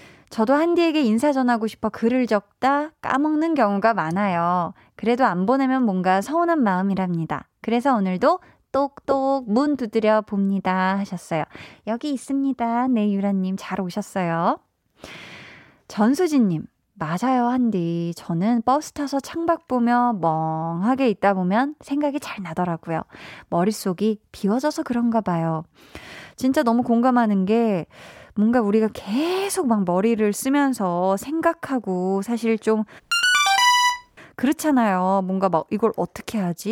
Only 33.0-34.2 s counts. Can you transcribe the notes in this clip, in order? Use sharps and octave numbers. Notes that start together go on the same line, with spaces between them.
F6
F#6
D6
G5
B5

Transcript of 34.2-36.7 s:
그렇잖아요. 뭔가 막 이걸 어떻게 하지?